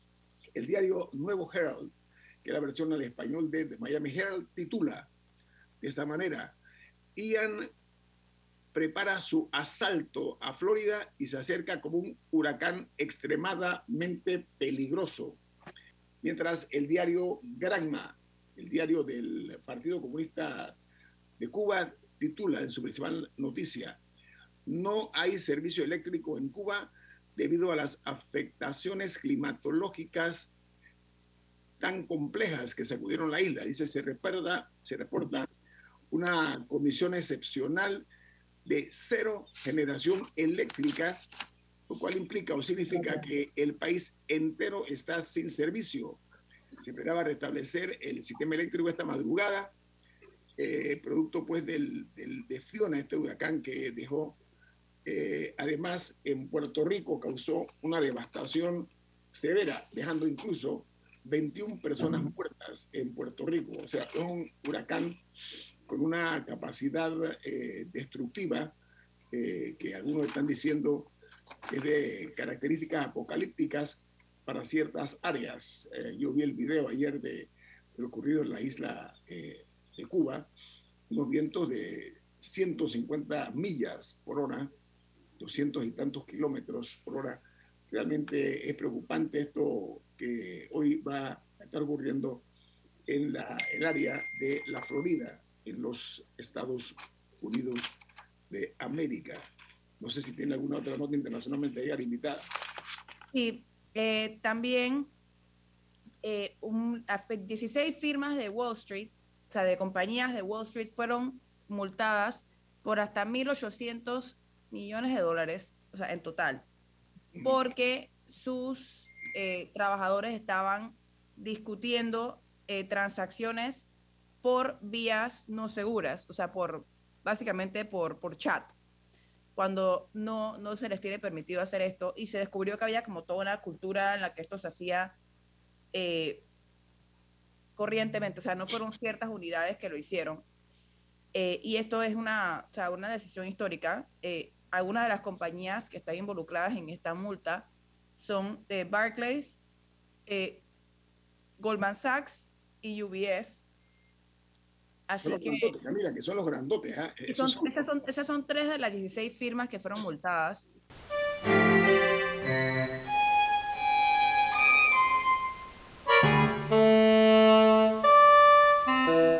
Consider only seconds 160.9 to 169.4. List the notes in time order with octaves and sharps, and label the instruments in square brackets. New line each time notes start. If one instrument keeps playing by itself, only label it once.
[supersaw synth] D5
[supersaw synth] G#2 A3 F5 [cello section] F3 G4
[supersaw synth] C5 D5
[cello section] C3 [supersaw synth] B6
[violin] G#5
G5 G#5
D#6 D7
C6
[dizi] A#4 [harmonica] C#5 D5 B5
[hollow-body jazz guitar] D2 [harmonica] G3 [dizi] G#4
[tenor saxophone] A3
D5
C4
E3